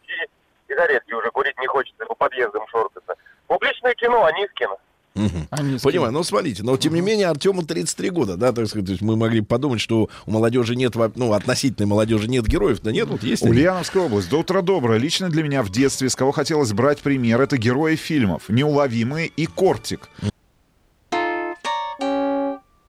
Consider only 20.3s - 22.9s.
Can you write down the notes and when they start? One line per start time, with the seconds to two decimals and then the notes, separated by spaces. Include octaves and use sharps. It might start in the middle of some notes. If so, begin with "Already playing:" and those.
21.12 D#4 F4 A4
21.65 C#5 D5 A#5
22.01 C#4 G4